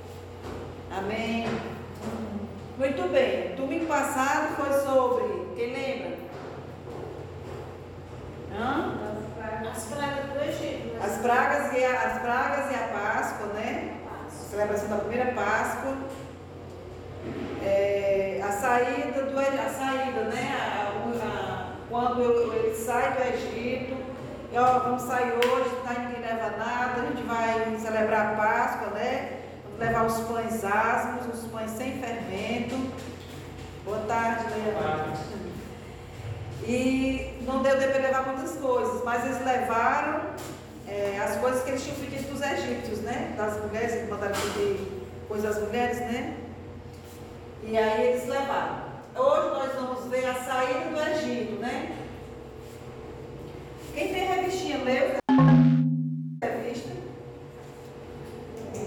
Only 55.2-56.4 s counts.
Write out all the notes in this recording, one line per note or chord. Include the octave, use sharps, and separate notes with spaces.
C4
D#3
B3